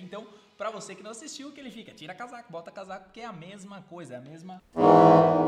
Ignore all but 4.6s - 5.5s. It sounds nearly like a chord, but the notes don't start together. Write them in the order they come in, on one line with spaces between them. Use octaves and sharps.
E2 G#2 D#3 E3